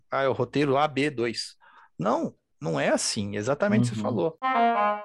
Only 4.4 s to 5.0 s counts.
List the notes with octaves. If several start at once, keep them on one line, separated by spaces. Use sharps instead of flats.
C4
A#3
G#3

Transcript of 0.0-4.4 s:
Ah, é o roteiro A, B, 2. Não, não é assim, exatamente o que você uhum. falou.